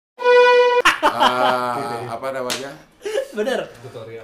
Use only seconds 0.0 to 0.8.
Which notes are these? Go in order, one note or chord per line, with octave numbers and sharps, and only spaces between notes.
B4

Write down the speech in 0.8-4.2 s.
eh, apa namanya? Bener. Tutorial.